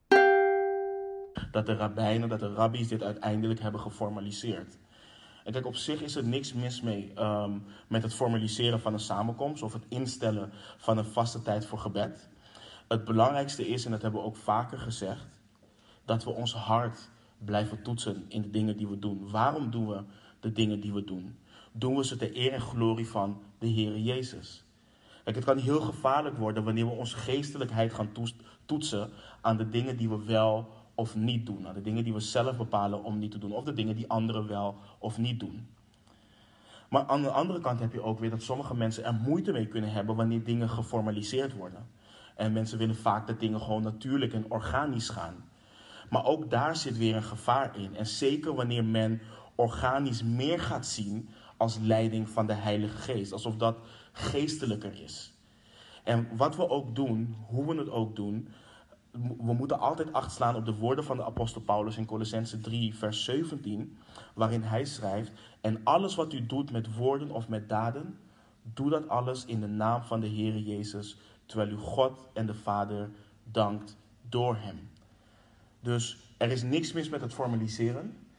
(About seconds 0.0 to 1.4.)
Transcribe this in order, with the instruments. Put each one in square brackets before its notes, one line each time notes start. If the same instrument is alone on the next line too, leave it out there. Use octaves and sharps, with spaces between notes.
[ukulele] G4 F5